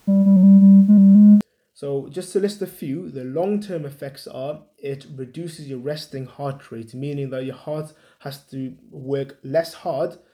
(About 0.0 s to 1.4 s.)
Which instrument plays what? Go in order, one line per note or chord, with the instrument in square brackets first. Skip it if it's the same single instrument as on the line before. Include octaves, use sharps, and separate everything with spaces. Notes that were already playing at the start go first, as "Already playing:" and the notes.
[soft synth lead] G3
G3
F#3
G3
G3
G#3
G3
G#3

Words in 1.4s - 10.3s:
So, just to list a few, the long term effects are it reduces your resting heart rate, meaning that your heart has to work less hard